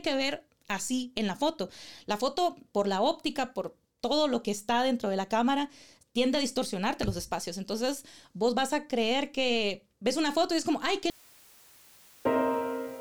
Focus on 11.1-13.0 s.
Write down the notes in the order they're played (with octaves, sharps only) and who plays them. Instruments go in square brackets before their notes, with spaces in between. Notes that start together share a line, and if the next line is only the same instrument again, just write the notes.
[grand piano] C4 A#4 C5 D#5 E5